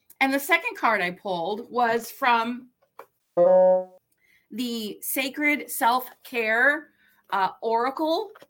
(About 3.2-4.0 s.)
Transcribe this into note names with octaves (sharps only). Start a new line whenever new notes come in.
F3
F#3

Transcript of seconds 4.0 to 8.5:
the Sacred Self Care uh, Oracle